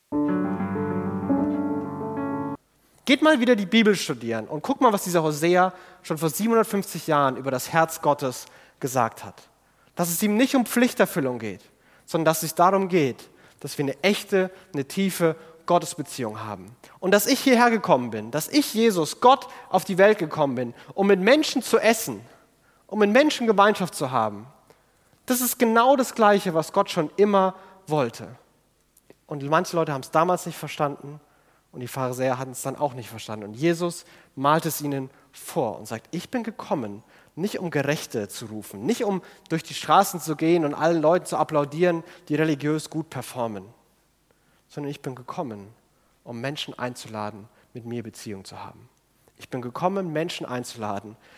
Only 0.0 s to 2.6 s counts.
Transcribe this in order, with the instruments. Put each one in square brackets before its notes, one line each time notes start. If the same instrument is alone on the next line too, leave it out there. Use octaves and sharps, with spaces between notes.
[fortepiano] D3 [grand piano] D4
[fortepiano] F#3
G2
G2
D3
F#3
G2
G2
[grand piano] C#4
[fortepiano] A3 [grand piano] D4
[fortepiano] C#4
D3
D3
A3
C#4
D3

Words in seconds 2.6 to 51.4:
Geht mal wieder die Bibel studieren und guck mal, was dieser Hosea schon vor 750 Jahren über das Herz Gottes gesagt hat. Dass es ihm nicht um Pflichterfüllung geht, sondern dass es darum geht, dass wir eine echte, eine tiefe Gottesbeziehung haben. Und dass ich hierher gekommen bin, dass ich, Jesus, Gott auf die Welt gekommen bin, um mit Menschen zu essen, um mit Menschen Gemeinschaft zu haben. Das ist genau das Gleiche, was Gott schon immer wollte. Und manche Leute haben es damals nicht verstanden und die Pharisäer hatten es dann auch nicht verstanden. Und Jesus malt es ihnen vor und sagt, ich bin gekommen, nicht um Gerechte zu rufen, nicht um durch die Straßen zu gehen und allen Leuten zu applaudieren, die religiös gut performen, sondern ich bin gekommen, um Menschen einzuladen, mit mir Beziehung zu haben. Ich bin gekommen, Menschen einzuladen,